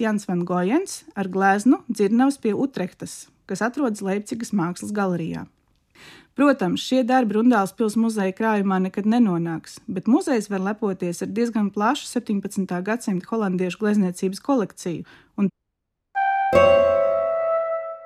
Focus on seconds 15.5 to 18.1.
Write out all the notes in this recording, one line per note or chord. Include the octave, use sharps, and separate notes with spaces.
G5
C5 C#5 E5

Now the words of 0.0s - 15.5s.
Jans Van Gojens ar gleznu dzirnavas pie Utrehtas, kas atrodas Leipzigas mākslas galerijā. Protams, šie darbi Rundāls pilsētas muzeja krājumā nekad nenonāks, bet muzejs var lepoties ar diezgan plašu 17. gadsimta holandiešu glezniecības kolekciju, un